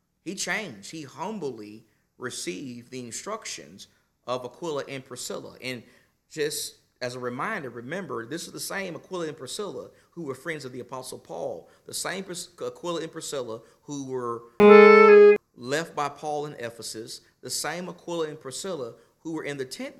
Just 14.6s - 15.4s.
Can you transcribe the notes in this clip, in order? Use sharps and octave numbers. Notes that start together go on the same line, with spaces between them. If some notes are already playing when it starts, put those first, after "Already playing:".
Already playing: G#3
A4
G#4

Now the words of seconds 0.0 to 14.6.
he changed. He humbly received the instructions of Aquila and Priscilla. And just as a reminder, remember, this is the same Aquila and Priscilla who were friends of the Apostle Paul, the same Aquila and Priscilla who were